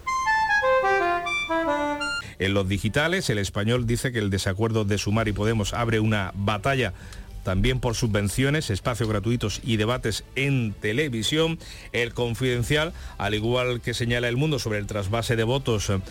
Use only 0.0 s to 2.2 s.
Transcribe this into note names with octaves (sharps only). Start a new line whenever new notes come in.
C6
A5
G#5
C5
G4
F4
D6
E4
D4
F6